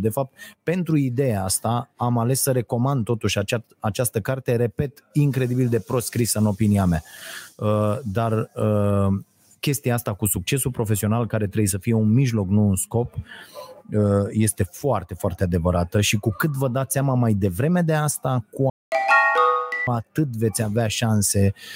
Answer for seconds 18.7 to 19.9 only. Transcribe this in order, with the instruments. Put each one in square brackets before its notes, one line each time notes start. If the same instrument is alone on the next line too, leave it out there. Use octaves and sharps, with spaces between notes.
[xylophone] E5 G5
G#5 A5 C#6 F6 A#6
B4 C#6 D#6
B6